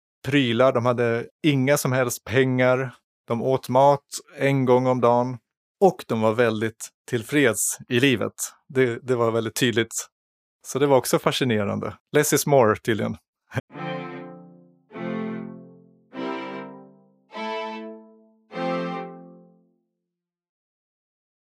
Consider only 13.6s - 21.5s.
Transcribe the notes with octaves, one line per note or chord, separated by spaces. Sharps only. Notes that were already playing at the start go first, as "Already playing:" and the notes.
D3 F3 C4
C3 F3 A3
D3 G3 C4 E4 A#4
A3 E4 A4
F3 A3 C4 G4 C5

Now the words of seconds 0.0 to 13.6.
prylar, de hade inga som helst pengar, de åt mat en gång om dagen och de var väldigt tillfreds i livet. Det, det var väldigt tydligt. Så det var också fascinerande. Less is more tydligen.